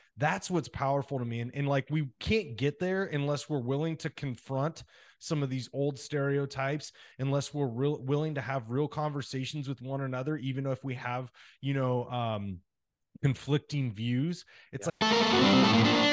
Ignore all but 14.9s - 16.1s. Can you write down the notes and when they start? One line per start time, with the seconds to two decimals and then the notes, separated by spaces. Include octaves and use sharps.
15.02 A3 A4
15.13 A#4
15.22 A#3 A4
15.33 F#4
15.39 C4
15.43 G3 D4
15.53 C4
15.63 A2 A4
15.73 A#3
15.84 A#3 D4
15.95 D4